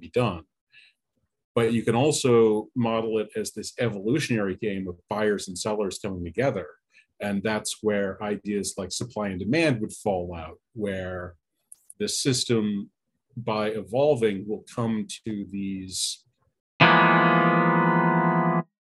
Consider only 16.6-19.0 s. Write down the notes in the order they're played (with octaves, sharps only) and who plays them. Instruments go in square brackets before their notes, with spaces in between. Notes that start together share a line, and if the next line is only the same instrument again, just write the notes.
[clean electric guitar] E3 F3 G#3 A#3 B3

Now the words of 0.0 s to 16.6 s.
be done but you can also model it as this evolutionary game of buyers and sellers coming together. And that's where ideas like supply and demand would fall out, where the system, by evolving, will come to these,